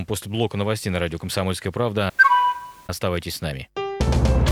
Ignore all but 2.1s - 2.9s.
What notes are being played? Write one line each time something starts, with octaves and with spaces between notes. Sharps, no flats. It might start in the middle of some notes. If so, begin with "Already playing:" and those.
G6
C#6
B5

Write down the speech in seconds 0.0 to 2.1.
после блока новостей на радио «Комсомольская правда».